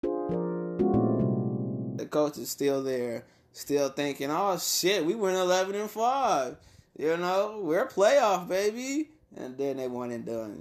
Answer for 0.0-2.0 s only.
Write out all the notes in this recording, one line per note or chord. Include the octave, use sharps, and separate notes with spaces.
D4 F4 G#4 C5
F3 A#4 D5
G#3 B3 C#4 F4 F#4
A#2 A3 C4 E4 D5
C3 G3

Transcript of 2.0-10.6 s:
The coach is still there, still thinking, oh shit, we went 11 and 5. You know, we're playoff, baby and then they one and done.